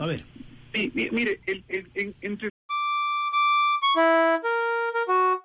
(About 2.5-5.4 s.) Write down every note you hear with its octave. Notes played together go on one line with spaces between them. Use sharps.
D6
D6
C#6
E4
A#4
A#4
F#4